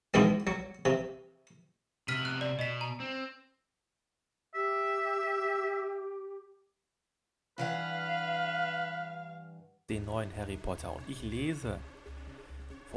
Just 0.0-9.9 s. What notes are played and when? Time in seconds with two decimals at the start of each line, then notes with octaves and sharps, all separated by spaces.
0.14 G#2 B2 E3 G#3 C4
0.47 F#3
0.85 C3
2.08 C3 B3 F6 B6 D#7
2.25 F#6
2.41 D5
2.59 B2 D#5 B6
2.81 A#5
3.00 C4
4.55 G4 E5
7.58 G2 E3 B4 F5 F#5